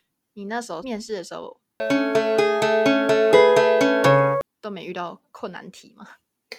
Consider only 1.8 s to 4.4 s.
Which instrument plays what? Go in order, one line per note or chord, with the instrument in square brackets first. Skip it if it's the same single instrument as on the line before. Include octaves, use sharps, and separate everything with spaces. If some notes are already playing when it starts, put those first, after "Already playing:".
Already playing: [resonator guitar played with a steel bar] A3 [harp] C#5
[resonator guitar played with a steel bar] C#4
A3
G#4
A3
C#4
A3
[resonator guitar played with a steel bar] G#4 [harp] B4
[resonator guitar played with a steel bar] A3
C#4
[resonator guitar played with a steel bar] C#3 [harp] C#5